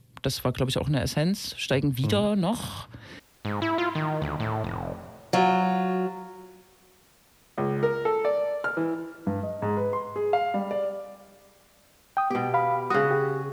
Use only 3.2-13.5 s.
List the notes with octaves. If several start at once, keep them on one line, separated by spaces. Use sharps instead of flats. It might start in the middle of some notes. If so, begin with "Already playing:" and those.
G#2
E4
F4
D#3
D2
A2
F1
F#3 F4
C#2
A#4
A4
D5
F6
E3
G2
D#5
G#2
B4
C6
G#4
F5
G3
D5
G5 D#6
B2 B3 G4
F5 B5
C#3 F#4 D#6
G4 G#4